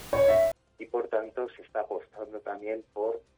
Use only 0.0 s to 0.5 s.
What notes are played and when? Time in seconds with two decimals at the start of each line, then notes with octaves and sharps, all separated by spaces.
0.13 C#5
0.28 E5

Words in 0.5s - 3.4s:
y por tanto se está apostando también por